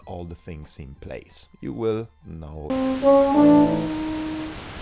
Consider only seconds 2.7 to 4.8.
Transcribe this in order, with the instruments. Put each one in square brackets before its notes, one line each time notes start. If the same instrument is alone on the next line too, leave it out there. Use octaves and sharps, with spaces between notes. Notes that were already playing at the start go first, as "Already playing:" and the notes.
Already playing: [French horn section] C4
C#4
A2 E3 A3 D4
D#4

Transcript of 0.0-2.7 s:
all the things in place. You will know